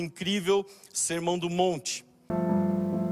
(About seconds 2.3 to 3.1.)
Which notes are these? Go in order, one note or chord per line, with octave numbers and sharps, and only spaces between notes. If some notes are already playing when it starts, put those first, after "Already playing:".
Already playing: G2 F3 A3 A5
G2
F3 A3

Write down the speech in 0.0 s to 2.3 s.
incrível Sermão do Monte.